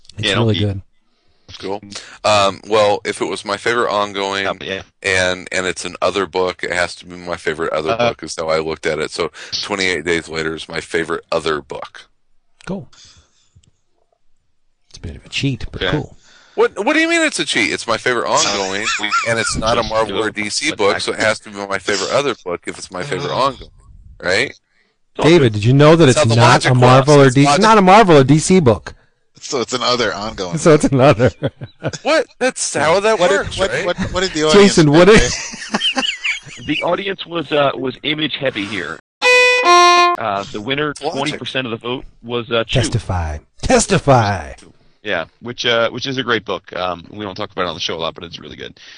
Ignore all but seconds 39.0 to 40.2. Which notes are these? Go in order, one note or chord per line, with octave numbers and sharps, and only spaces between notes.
B4
F4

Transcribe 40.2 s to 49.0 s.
Uh, the winner, twenty percent of the vote was uh, Chew. Testify. Testify. Yeah, which uh, which is a great book. Um, we don't talk about it on the show a lot, but it's really good.